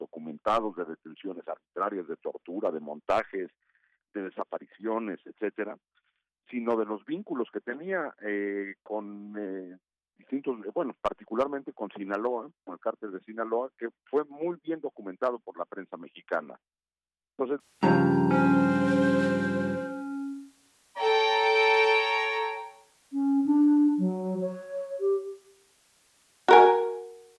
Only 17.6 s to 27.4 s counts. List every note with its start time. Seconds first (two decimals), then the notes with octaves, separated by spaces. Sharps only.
17.83 G2 C#3 F3 A#5
18.31 C#4 C5
20.98 A4 C#5 G5 A#5
23.13 C#4
23.46 D4
23.99 F#3
24.41 C#5
25.00 G4
26.48 F#4 A#4 G#5